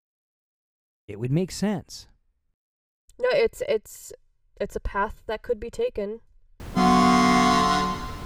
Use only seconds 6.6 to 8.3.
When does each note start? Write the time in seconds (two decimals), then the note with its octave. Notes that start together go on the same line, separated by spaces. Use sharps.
6.77 D3 F#3 B3 F#4 F5 C6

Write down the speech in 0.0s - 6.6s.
It would make sense. No, it's it's it's a path that could be taken.